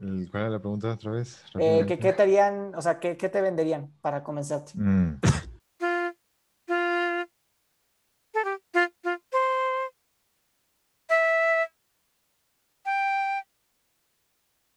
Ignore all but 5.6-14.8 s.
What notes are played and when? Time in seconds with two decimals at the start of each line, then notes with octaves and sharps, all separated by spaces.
5.81 F4
6.68 F4
8.34 A4
8.45 G4
8.74 F4
9.04 F4
9.33 C5
11.10 E5
12.86 G5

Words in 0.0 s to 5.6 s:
¿Cuál era la pregunta otra vez? ¿qué. ¿Qué te harían, o sea, qué, qué te venderían para convencerte? Mm.